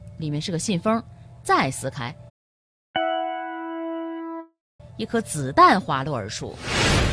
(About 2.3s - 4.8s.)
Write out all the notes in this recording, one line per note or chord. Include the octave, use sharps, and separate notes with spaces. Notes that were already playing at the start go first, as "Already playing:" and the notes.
E4 F#5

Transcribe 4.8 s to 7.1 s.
一颗子弹滑落而出。